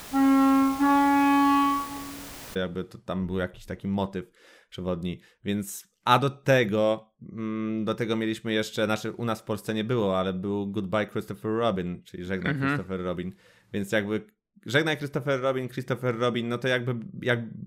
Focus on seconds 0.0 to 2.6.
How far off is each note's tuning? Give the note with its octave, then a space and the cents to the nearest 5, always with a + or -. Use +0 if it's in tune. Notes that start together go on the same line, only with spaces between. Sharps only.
C#4 -40
C#4 +25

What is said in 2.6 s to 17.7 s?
jakby to, tam był jakiś taki motyw przewodni, więc a do tego, mm, do tego mieliśmy jeszcze, znaczy u nas w Polsce nie było, ale był Goodbye Christopher Robin, czyli Żegnaj mhm. Christopher Robin, więc jakby Żegnaj Christopher Robin, Christopher Robin, no to jakby jak,